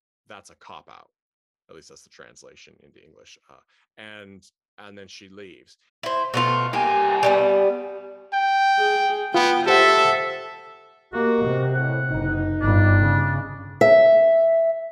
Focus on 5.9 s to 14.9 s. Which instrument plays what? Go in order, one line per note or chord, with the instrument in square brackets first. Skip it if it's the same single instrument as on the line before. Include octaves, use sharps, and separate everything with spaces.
[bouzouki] E4 C5
B2 A3 F4
[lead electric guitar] C2 G#5 [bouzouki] A#3 G4
[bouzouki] G3 A3 B3
[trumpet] G5
[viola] G#4
[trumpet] B3 [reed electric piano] F4 [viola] G5
[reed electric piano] G4 C5 F#5 [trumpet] A4 [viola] E5
[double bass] A#3 [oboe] F#4 [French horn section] G4 D#5
[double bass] C3
[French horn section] A2 [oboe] F#5
[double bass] F#1 [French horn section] D#4
[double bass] G1 G2 [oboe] D4
[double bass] C#3
[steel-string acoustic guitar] E5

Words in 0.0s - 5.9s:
That's a cop out. At least that's the translation into English. Uh, and and then she leaves.